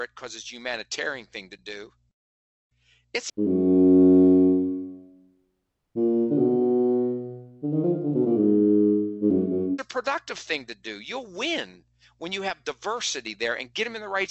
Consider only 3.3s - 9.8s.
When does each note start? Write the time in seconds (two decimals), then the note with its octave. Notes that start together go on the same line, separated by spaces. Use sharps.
3.37 G#2
3.46 F#2
5.96 A#2
6.30 D3
6.38 B2
7.63 D3
7.73 D#3
7.84 F3
8.04 D3
8.15 B2
8.26 A#2
8.36 G#2
9.22 G#2
9.30 F#2
9.50 F#2